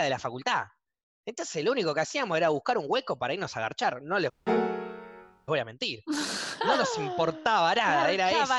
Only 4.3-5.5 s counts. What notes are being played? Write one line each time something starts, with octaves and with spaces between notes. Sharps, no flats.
F#3 A3 G#4 A#4 F#5